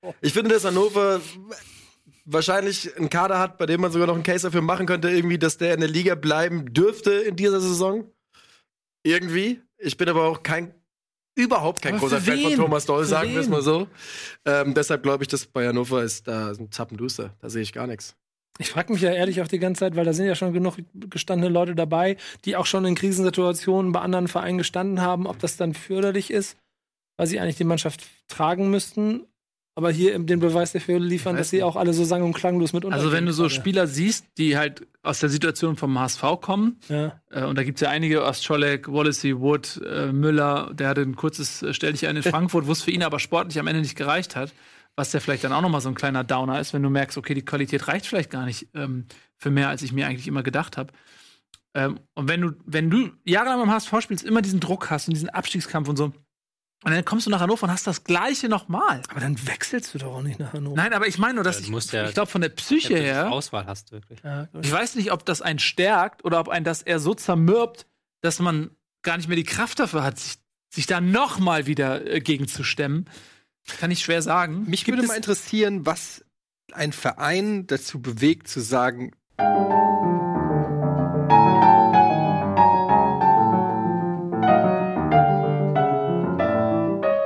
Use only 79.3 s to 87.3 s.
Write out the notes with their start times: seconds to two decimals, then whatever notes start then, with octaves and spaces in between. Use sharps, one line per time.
79.39 G#2 F5 G5
79.55 G3
79.70 G#2 G5 A5
79.86 G3
80.03 F3
80.19 F3
80.34 D#2
80.50 D3
80.66 D3
80.82 F2
80.98 F2
81.14 D3
81.30 A2 G#5 A#5
81.46 F#3
81.55 A#5
81.61 F#3 G5 A5
81.77 A2
81.93 F#3 F#5 G#5
82.10 D#3
82.25 G2
82.41 G2
82.57 F#3 G#5 A#5
82.73 F#3
82.89 C#2 G#5 A#5
83.05 C#2
83.21 F#3 G5 A5
83.37 A2
83.52 F#3
83.69 A2
83.85 F3
84.00 F3
84.16 F3
84.32 A2
84.43 F#5
84.48 F#3 D#5 F5
84.64 F#3
84.80 F#3
84.96 D#2
85.11 D3 F5 G5
85.28 G3
85.43 D3
85.59 G3
85.75 C#3 E5 F#5
85.91 C#3
86.07 F3
86.23 F#2
86.39 A2 D5 E5
86.55 A2
86.71 E3
86.87 G3
87.03 C#5 D#5